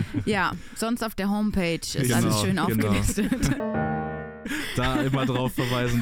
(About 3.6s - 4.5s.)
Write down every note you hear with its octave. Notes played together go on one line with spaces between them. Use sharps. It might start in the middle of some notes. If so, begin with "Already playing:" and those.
Already playing: A3 D#5
D#2